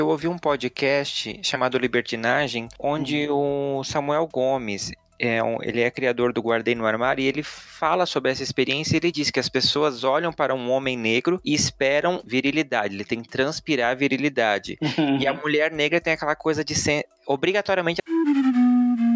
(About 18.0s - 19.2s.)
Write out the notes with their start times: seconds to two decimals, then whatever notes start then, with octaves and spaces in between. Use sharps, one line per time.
18.08 E4
18.25 D4
18.34 C#4
18.43 C4
18.53 B3
18.97 A#3